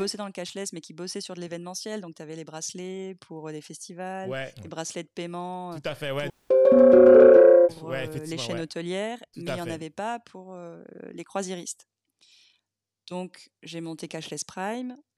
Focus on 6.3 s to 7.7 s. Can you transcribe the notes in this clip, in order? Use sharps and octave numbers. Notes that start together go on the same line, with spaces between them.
G4 C5
C#5
B3
C5
F#4 C#5
C5
A4
C#5
F4 C5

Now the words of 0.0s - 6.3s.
bossait dans le cashless, mais qui bossait sur de l'événementiel. Donc, tu avais les bracelets pour euh, les festivals, Ouais. les bracelets de paiement euh, Tout à fait, ouais.